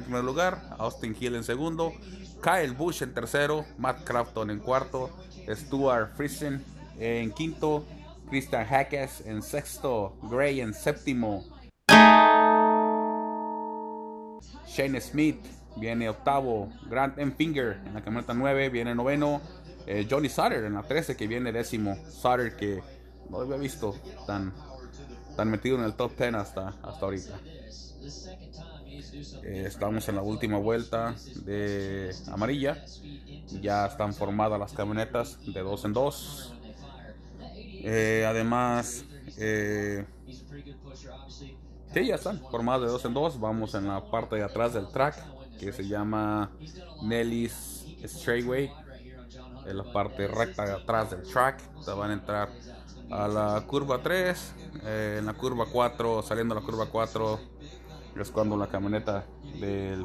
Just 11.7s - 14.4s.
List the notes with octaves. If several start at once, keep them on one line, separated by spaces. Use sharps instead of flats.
A3 D#4 G#5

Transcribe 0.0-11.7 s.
primer lugar, Austin Hill en segundo, Kyle Busch en tercero, Matt Crafton en cuarto, Stuart Friesen en quinto, Christian Hackes en sexto, Gray en séptimo,